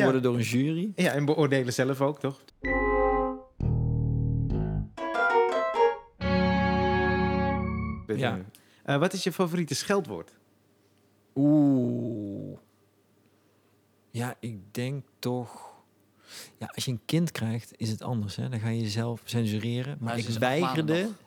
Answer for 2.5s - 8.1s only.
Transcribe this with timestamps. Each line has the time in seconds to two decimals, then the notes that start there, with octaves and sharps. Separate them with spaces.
2.64 G1 C4 C#4 G#4 B6
3.60 D#1
4.50 G#1
4.97 E4 C#5
5.14 G4 B4 F5
5.30 F#4 A#4
5.49 C5 E5
5.74 G#4 A#4 C#5
6.21 D#2 A2 F#3 C#4 C#5 C#6